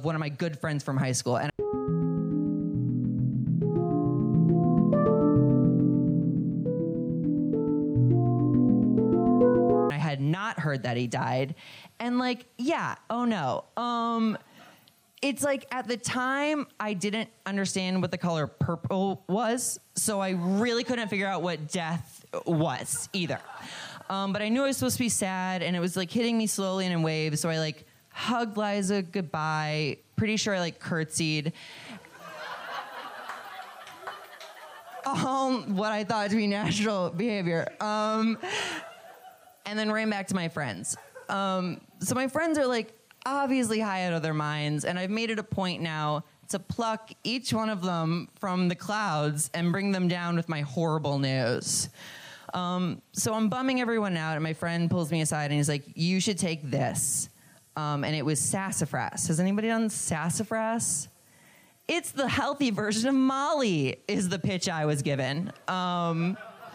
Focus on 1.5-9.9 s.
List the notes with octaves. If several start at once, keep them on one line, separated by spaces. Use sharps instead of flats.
G#4
C4
E3
C4
G#3
D4
G#3
F3
B2
B3
G#3
C3
A3
E3
G#4
F4
D4
C3
A3
E3
F4
B3
G#3
D5
A4
D4
C3
B3
F3
D4
B3
E3
C4
G#3
F3
B4
E4
B3
E3
D4
B3
A4
D4
B3
B2
F4
B3
D4
B3
G#3
B3
A4
F4
B3
B4
F4
G#4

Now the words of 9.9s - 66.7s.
I had not heard that he died. And like, yeah, oh no. Um, it's like at the time I didn't understand what the color purple was, so I really couldn't figure out what death was either. Um, but I knew I was supposed to be sad, and it was like hitting me slowly and in waves. So I like hugged Liza goodbye. Pretty sure I like curtsied. all what I thought to be natural behavior. Um, and then ran back to my friends. Um, so my friends are like obviously high out of their minds, and I've made it a point now to pluck each one of them from the clouds and bring them down with my horrible news. Um, so I'm bumming everyone out, and my friend pulls me aside and he's like, "You should take this." Um, and it was sassafras. Has anybody done sassafras? It's the healthy version of Molly, is the pitch I was given. Um,